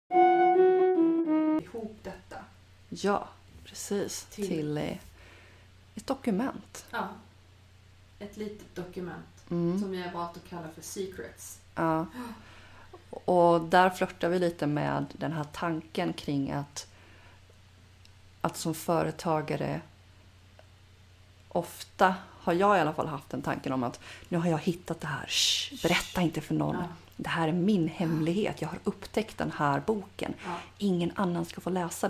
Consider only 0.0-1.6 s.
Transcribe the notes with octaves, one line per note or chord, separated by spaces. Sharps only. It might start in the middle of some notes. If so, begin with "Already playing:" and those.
F4 F#5
F#4
E4
D#4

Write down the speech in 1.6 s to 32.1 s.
ihop detta. Ja, precis. Till- Till, eh, ett dokument. Ja. Ett litet dokument Mm. som vi har valt att kalla för Secrets. Ja. Och där flörtar vi lite med den här tanken kring att, att som företagare ofta har jag i alla fall haft den tanken om att nu har jag hittat det här. Shh, berätta inte för någon. Ja. Det här är min hemlighet. Jag har upptäckt den här boken. Ja. Ingen annan ska få läsa